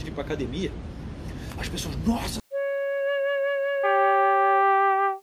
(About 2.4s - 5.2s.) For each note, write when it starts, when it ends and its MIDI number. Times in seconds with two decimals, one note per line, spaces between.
2.52 4.57 73
3.85 5.15 67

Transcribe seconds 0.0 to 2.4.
de ir para academia. As pessoas, nossa,